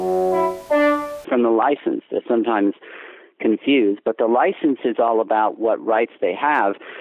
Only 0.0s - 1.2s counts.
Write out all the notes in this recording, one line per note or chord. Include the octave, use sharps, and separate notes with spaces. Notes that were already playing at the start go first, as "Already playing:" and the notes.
Already playing: F#2 F#3
E4
D4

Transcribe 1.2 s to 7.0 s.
from the license. They're sometimes confused, but the license is all about what rights they have.